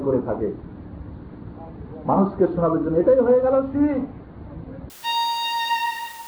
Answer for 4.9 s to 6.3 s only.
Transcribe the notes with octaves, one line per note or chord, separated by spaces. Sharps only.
A#5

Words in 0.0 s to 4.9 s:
করে থাকে। মানুষকে শোনাবের জন্য এটাই হয়ে গেল শিখ।